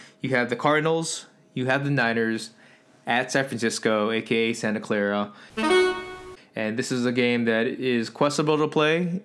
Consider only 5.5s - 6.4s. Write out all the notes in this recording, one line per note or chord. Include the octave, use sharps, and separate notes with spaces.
A3
D#4
F#4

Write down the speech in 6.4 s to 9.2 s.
and this is a game that is questionable to play.